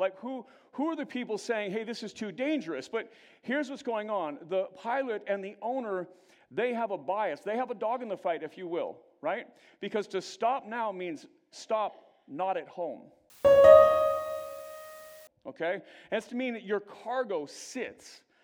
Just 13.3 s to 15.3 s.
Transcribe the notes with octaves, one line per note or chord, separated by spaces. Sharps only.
C#5
D#5